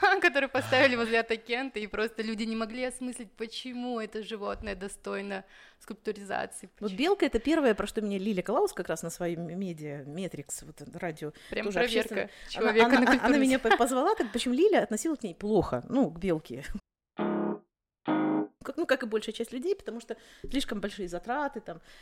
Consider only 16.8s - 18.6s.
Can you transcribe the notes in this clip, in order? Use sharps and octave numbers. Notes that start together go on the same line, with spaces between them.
G#2 F3 G#3
D#2 D#3 G#3 C4